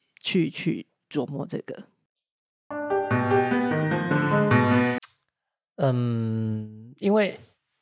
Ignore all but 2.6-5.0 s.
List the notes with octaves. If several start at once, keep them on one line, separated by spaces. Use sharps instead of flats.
D4
G4
B2
G4
B3
D#3
F3
D3
G#3
B2
B3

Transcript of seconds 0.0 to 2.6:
去去琢磨这个？